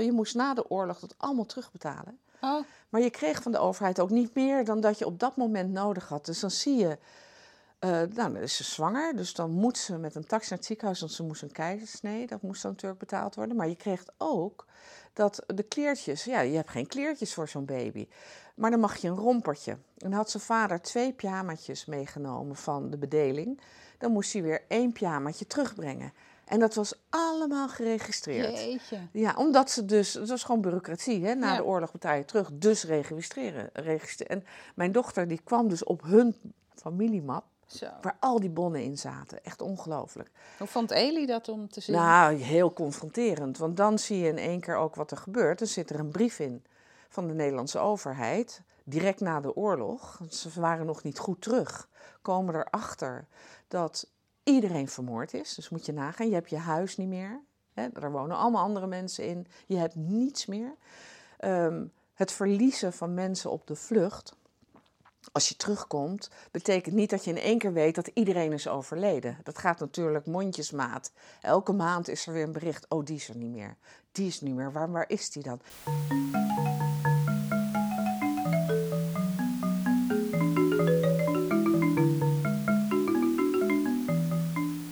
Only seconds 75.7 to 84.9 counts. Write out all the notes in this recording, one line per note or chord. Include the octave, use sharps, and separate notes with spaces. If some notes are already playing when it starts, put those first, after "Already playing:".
D3
C#4
G#3 F#5
G#5
D3
F#5
D3
D3
G#3
G#3
G#3 G#5
F#5
G#3
F#5
D4 F#5
F#5
E3
E5
E3 A4
E3
F#3
B3
F#3
B3
A3 G#4
E3
D4
D4 F#4
G#4
E3
B4
E3 C#5
D5
D4
F#4
G#3 E4
E4
E3
D4
D3 E4
D3
G#3
G#3
D4 F#4
E4
B3
E4
D4 F#4
F#4
G#3
D4
B3
E3
E3
D4